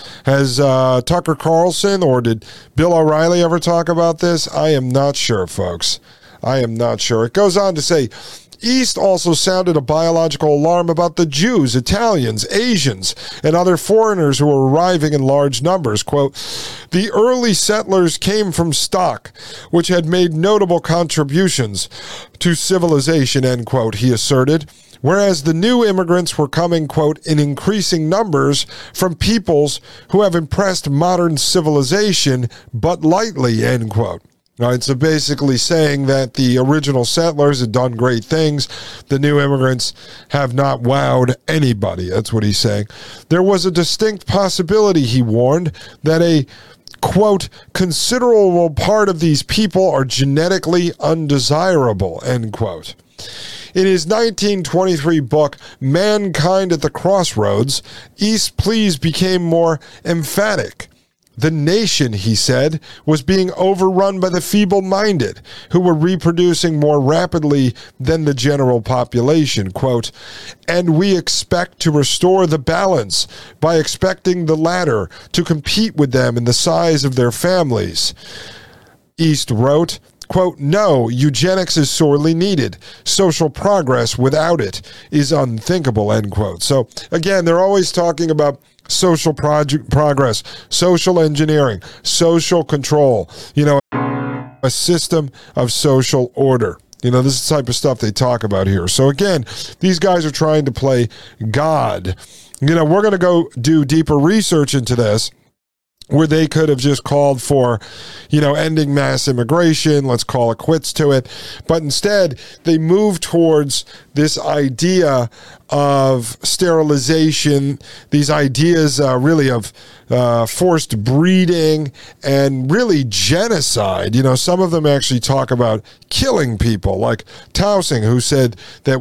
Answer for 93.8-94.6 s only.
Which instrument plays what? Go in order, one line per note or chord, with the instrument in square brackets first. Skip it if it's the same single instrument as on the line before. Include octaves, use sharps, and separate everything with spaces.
[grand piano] B1 C#3 B3 C#4 C6